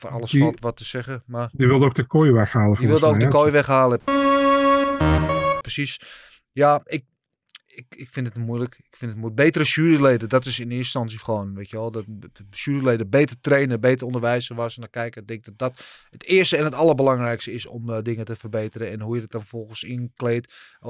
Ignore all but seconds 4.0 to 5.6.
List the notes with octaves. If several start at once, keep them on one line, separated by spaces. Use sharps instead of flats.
C#4
D#2
C#5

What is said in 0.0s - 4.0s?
voor alles Die- valt wat te zeggen. Maar Die wilde ook de kooi weghalen. die wilde ook de mij, kooi weghalen,